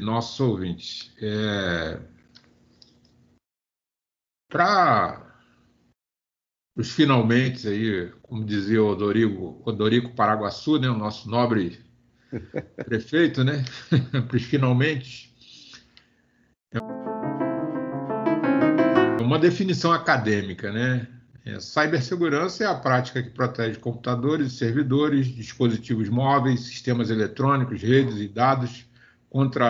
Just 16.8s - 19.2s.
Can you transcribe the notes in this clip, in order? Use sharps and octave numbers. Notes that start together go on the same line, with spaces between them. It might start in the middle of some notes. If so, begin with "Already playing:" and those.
Already playing: A3
C4
A3
C#3 D#4
C4 E4
D#3
C4
C#3
A3
D#3 E4
C4 C#4
D#3 D#4
C4 E4
A2 F#4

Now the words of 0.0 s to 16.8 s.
nossos ouvintes, é, para os finalmente aí, como dizia o Odorico, Odorico Paraguaçu, né, o nosso nobre prefeito, né, para os finalmente, é